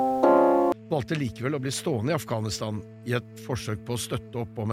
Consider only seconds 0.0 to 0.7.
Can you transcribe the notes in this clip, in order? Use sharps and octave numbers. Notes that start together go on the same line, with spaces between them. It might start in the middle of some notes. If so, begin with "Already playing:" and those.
Already playing: C3 C4
F3 G#3 C#4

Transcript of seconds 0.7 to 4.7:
valgte likevel å bli stående i Afghanistan i et forsøk på å støtte opp om